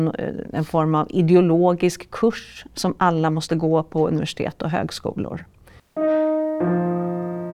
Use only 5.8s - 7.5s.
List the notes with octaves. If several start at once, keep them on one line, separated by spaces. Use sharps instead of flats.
D#4
F3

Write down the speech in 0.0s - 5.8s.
en, eh, en form av ideologisk kurs som alla måste gå på universitet och högskolor